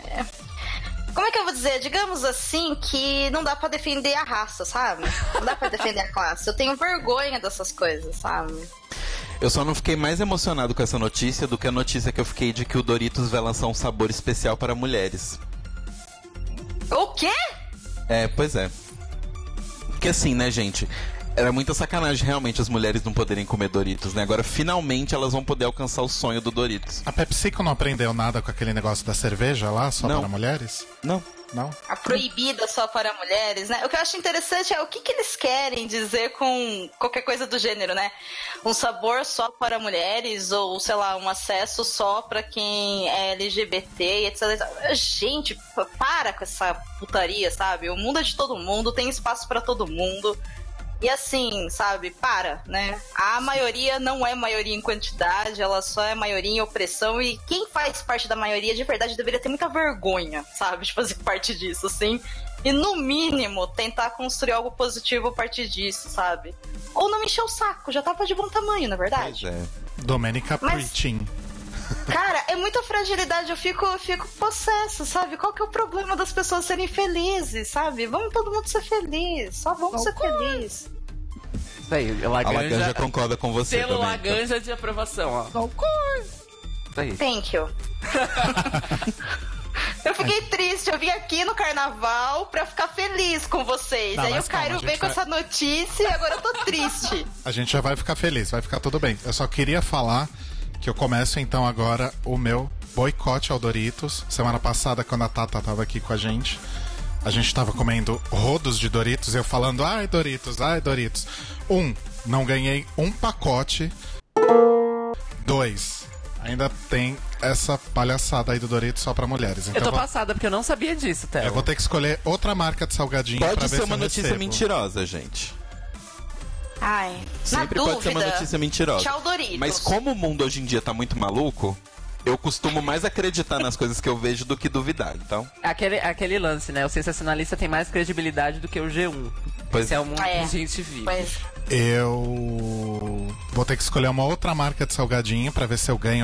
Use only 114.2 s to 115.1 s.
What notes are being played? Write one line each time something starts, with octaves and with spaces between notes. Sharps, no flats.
A4
B4
A#3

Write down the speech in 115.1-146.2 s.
Dois, ainda tem essa palhaçada aí do Doritos só pra mulheres. Então Eu tô vou- passada porque eu não sabia disso, Theo. eu vou ter que escolher outra marca de salgadinho pra Pode ver ser se uma notícia recebo. mentirosa, gente. Ai, Sempre na pode dúvida, ser uma notícia mentirosa. Tchau, Doritos. Mas como o mundo hoje em dia tá muito maluco, eu costumo mais acreditar nas coisas que eu vejo do que duvidar. Então, Aquele, aquele lance, né? O sensacionalista tem mais credibilidade do que o G1. Pois Esse é o mundo É. que a gente vive. Pois, Eu vou ter que escolher uma outra marca de salgadinho pra ver se eu ganho